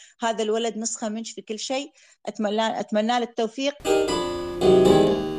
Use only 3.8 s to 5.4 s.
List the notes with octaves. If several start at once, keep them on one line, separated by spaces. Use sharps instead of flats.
D4 D#4 G4 A#4
F2 D4 B5
F2 C3 D#3 F#3
E2 D#3 G3 G#3 C4
D#2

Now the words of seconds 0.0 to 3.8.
هذا الولد نسخة منك في كل شيء. اتمنى أتمنى له التوفيق.